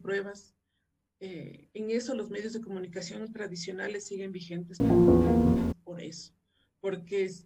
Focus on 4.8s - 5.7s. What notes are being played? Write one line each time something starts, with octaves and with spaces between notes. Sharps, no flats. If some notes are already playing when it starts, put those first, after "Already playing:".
Already playing: A1 A#3
F3
E2
A#3
F1